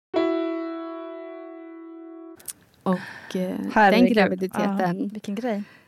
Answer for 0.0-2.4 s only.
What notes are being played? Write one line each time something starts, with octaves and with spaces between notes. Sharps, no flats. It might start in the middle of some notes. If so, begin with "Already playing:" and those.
E4 F#4